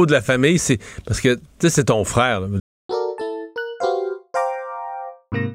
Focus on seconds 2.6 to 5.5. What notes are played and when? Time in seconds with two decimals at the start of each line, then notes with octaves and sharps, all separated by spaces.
2.89 F#4 A4 A#4 D5
3.18 E4 A4 A5
3.56 A#4 F#6
3.80 F#4 G4 B4 C5 F5
4.34 C5 F5 G5 A#5 D6
5.32 G#2 C3 A#3 A#6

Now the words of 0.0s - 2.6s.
de la famille, c'est parce que tu sais, c'est ton frère.